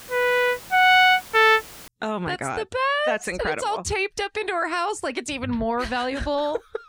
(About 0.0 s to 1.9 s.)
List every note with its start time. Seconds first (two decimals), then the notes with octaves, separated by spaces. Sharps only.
0.11 B4
0.73 F#5
1.34 A4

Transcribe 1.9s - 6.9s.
Oh my That's god. That's the best. That's And it's all taped up into her house like it's even more valuable.